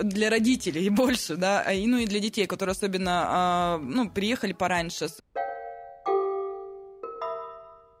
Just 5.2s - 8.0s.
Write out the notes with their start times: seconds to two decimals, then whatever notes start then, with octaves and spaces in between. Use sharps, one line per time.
5.36 A#4 C#5 F5 G5
6.06 G4 A4 F5 G5 D6
7.03 A#4
7.21 E5 B5 D#6 E6